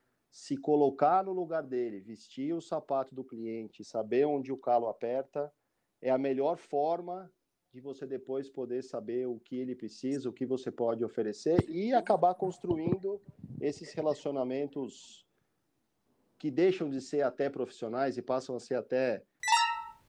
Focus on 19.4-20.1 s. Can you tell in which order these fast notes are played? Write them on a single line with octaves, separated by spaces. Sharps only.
B6 A5 A#5 E6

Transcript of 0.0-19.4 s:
se colocar no lugar dele, vestir o sapato do cliente, saber onde o calo aperta, é a melhor forma de você depois poder saber o que ele precisa, o que você pode oferecer e acabar construindo esses relacionamentos que deixam de ser até profissionais e passam a ser até